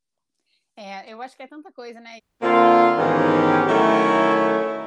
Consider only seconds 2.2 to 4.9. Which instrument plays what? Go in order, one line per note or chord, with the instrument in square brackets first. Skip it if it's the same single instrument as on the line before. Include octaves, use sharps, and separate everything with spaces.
[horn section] D3 A#3 C4 F4
G#2 D#3 E3 B3 C#4 G4
D#3 F#3 A3 C#4 E4